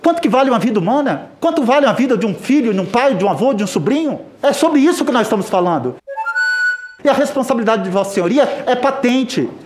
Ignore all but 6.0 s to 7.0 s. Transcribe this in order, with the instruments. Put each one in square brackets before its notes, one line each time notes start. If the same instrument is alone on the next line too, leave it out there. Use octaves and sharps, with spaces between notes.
[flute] C#5
A5
F6
F#6